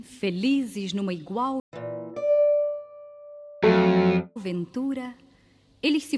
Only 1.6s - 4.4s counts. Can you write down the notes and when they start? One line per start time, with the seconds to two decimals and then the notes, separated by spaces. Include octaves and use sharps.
1.73 A#2 E3
2.16 D5
3.63 F2 F#3 A3